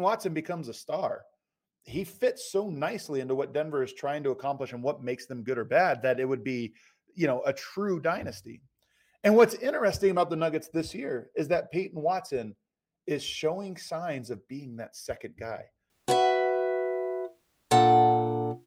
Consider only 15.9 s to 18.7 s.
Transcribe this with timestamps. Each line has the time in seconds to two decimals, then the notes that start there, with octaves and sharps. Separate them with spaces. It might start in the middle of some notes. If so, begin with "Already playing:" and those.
16.08 F#4 B4 E5
17.71 A#2 D4 A4 F#5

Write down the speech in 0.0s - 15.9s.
Watson becomes a star, he fits so nicely into what Denver is trying to accomplish and what makes them good or bad that it would be, you know, a true dynasty. And what's interesting about the Nuggets this year is that Peyton Watson is showing signs of being that second guy,